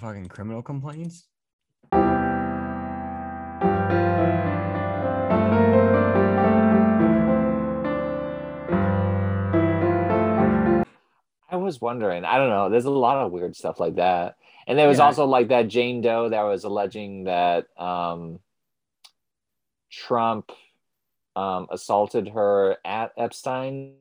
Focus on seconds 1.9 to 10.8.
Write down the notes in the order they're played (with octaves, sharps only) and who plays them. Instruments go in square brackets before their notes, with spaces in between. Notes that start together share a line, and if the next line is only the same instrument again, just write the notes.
[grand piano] E2 C3 E3 G3 G4
G2 F3 G3 G4
F3 F4
E3 E4
D4
D4
C4
G2 F3 A3 A4
A#3 A#4
C4 C5
D4 D5
G3 G4
G4
A3 A4
G3 G4
D2 D3 E3 F3 E4
C4
D4
G2 F3
E3 E4
F3 F4
A3 A4
D2 D3 F3 G3 G4
F3 F4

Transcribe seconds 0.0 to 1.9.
fucking criminal complaints?